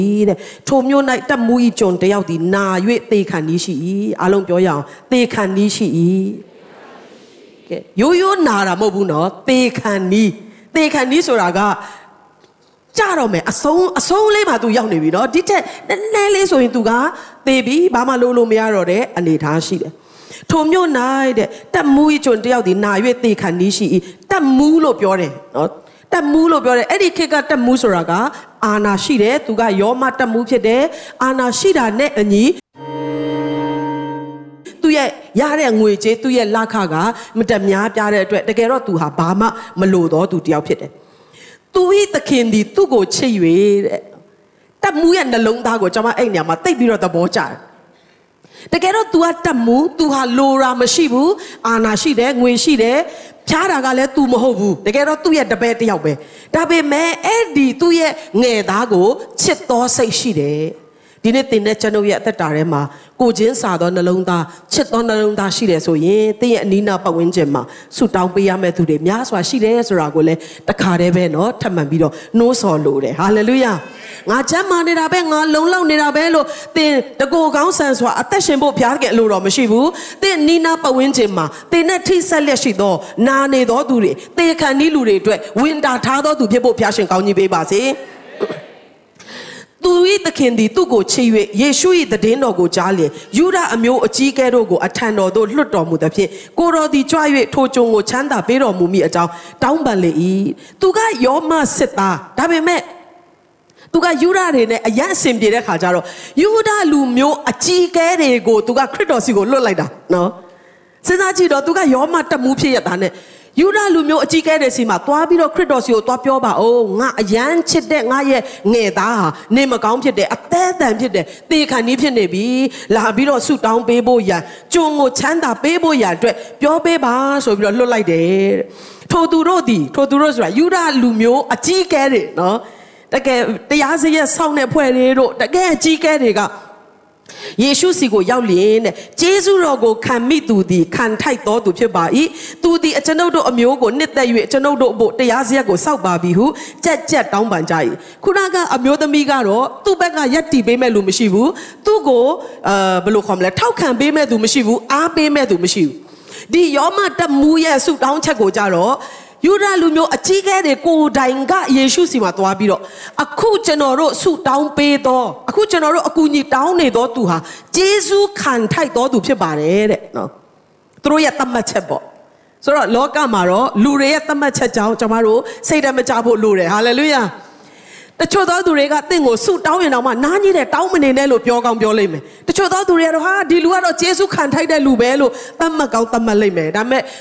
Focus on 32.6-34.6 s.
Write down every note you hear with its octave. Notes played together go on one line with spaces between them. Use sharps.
C#3 D4 D#4 A#4 G6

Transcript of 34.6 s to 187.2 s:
သူ့ရဲ့ရတဲ့ငွေကြေးသူ့ရဲ့လက်ခကမတများပြတဲ့အတွက်တကယ်တော့သူဟာဘာမှမလိုတော့သူတယောက်ဖြစ်တယ်သူဤသခင်ဒီသူ့ကိုချစ်၍တဲ့တက်မူးရဲ့နှလုံးသားကိုကျွန်မအဲ့ညမှာတိတ်ပြီးတော့သဘောကျတယ် တကယ်တော့ तू ကတက်မှု तू ဟာလိုရာမရှိဘူး အာနာရှိတယ်ငွေရှိတယ် ဖြားတာကလည်း तू မဟုတ်ဘူးတကယ်တော့သူ့ရဲ့တပည့်တယောက်ပဲ ဒါပေမဲ့အဲ့ဒီသူ့ရဲ့ငယ်သားကိုချစ်တော်စိတ်ရှိတယ်ဒီနေ့တင်တဲ့ကျွန်ုပ်ရဲ့အသက်တာထဲမှာကိုချင်းစာသောနှလုံးသားချစ်သောနှလုံးသားရှိတယ်ဆိုရင်တင်းရဲ့အနီးနားပတ်ဝန်းကျင်မှာဆုတောင်းပေးရမယ့်သူတွေများစွာရှိတယ်ဆိုတာကိုလည်းတခါတည်းပဲเนาะထပ်မံပြီးတော့နှိုးဆော်လို့တယ်ဟာလေလုယာငါချမ်းမာနေတာပဲငါလုံလောက်နေတာပဲလို့တင်တကိုကောင်းဆန်စွာအသက်ရှင်ဖို့ဘုရားကအလိုတော်မရှိဘူးတင်နီနာပတ်ဝန်းကျင်မှာတင်နဲ့ထိဆက်လက်ရှိသောနာနေသောသူတွေတေခံနီးလူတွေအတွက်ဝင်တာထားသောသူဖြစ်ဖို့ဘုရားရှင်ကောင်းကြီးပေးပါစေသူ၏သခင်သည်သူ့ကိုချစ်၍ယေရှု၏တည်င်းတော်ကိုကြားလျင်ယူဒအမျိုးအကြီးကဲတို့ကိုအထံတော်သို့လွတ်တော်မူသဖြင့်ကိုတော်သည်ကြွ၍ထိုကြုံကိုချမ်းသာပေးတော်မူမိအကြောင်းတောင်းပန်လေ၏သူကယောမစစ်သားဒါပေမဲ့သူကယူဒတွေနဲ့အရန်အစင်ပြေတဲ့ခါကျတော့ယူဒလူမျိုးအကြီးကဲတွေကိုသူကခရစ်တော်စီကိုလွတ်လိုက်တာနော်စဉ်းစားကြည့်တော့သူကယောမတက်မှုဖြစ်ရတာနဲ့ယူဒလူမျိုးအကြီးကဲတဲ့စီမှာသွားပြီးတော့ခရစ်တော်စီကိုသွားပြောပါအောင်ငါအယမ်းချစ်တဲ့ငါရဲ့ငယ်သားဟာနေမကောင်းဖြစ်တယ်အသေးအတန်ဖြစ်တယ်တေခံကြီးဖြစ်နေပြီလာပြီးတော့ဆုတောင်းပေးဖို့ရန်ကျုံကိုချမ်းသာပေးဖို့ရန်အတွက်ပြောပေးပါဆိုပြီးတော့လွတ်လိုက်တယ်ထိုသူတို့ဒီထိုသူတို့ဆိုတာယူဒလူမျိုးအကြီးကဲတွေနော်တကယ်တရားစရက်စောင့်တဲ့ဖွဲ့တွေတို့တကယ်အကြီးကဲတွေကယေရှုစီကိုရောက်လျင်တဲ့ဂျေဇုတော်ကိုခံမိသူသည်ခံထိုက်တော်သူဖြစ်ပါ၏သူသည်အကျွန်ုပ်တို့အမျိုးကိုနှစ်သက်၍ကျွန်ုပ်တို့ဘို့တရားစရက်ကိုစောက်ပါပြီဟုကြက်ကြက်တောင်းပန်ကြ၏ခုနကအမျိုးသမီးကတော့သူ့ဘက်ကရက်တီပေးမဲ့လူမရှိဘူးသူ့ကိုအာဘယ်လိုခေါ်မလဲထောက်ခံပေးမဲ့သူမရှိဘူးအားပေးမဲ့သူမရှိဘူးဒီယောမတက်မူရဲ့ဆုတောင်းချက်ကိုကြတော့ယူဒလူမျိုးအကြီးကဲတွေကိုတိုင်ကယေရှုစီမှာသွားပြီးတော့အခုကျွန်တော်တို့ဆုတောင်းပေးတော့အခုကျွန်တော်တို့အကူအညီတောင်းနေတော့သူဟာဂျေဇုခံထိုက်တော်သူဖြစ်ပါတယ်တဲ့နော်သူတို့ရဲ့တတ်မှတ်ချက်ပေါ့ဆိုတော့လောကမှာတော့လူတွေရဲ့တတ်မှတ်ချက်ကြောင့်ကျွန်တော်တို့စိတ်တမကြဖို့လိုတယ်ဟာလေလုယာတချို့သောသူတွေကတင့်ကိုဆုတောင်းရင်တော့မှနားကြီးတဲ့တောင်းမနေနဲ့လို့ပြောကောင်းပြောလိမ့်မယ်တချို့သောသူတွေကတော့ဟာဒီလူကတော့ဂျေစုခံထိုက်တဲ့လူပဲလို့သတ်မှတ်ကောင်းသတ်မှတ်လိမ့်မယ်ဒါပေမဲ့